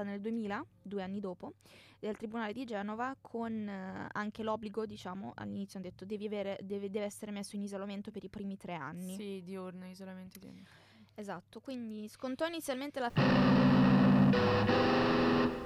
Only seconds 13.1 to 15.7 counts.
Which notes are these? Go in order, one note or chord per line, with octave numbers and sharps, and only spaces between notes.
C#3 F#3 G3 B3 C4
G#2 D#3 F#4 B4
B3 E4 G4 G#4 C5